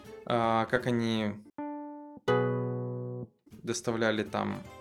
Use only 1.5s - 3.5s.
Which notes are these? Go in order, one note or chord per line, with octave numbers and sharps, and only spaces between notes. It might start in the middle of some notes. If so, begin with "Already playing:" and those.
D4
B2 F#3 G#4 B4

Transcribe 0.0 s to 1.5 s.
э, как они